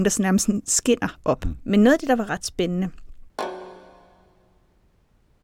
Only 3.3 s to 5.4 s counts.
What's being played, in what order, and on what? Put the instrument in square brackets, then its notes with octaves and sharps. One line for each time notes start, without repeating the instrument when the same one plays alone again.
[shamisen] F3 F#3 D4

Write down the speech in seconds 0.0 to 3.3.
der sådan nærmest sådan skinner op. Men noget af det, der var ret spændende,